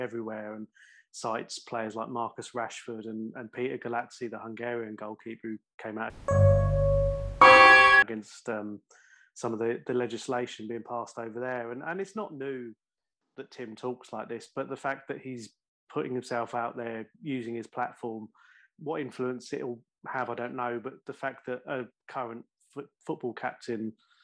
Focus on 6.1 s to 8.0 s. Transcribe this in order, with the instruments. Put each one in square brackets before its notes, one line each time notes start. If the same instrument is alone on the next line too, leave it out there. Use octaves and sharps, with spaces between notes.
[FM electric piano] G1 C#5
[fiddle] G4 [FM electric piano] C5 [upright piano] C#6 [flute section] G#6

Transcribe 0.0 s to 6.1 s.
everywhere, and cites players like Marcus Rashford and, and Peter Gulacsi, the Hungarian goalkeeper who came out